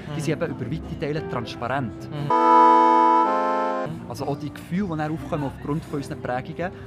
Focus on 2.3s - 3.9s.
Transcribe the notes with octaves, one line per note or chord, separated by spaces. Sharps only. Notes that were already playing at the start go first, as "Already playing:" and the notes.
Already playing: B3 E4 A4
G#3 C4 F4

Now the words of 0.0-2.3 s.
die sind eben über weite Teile transparent.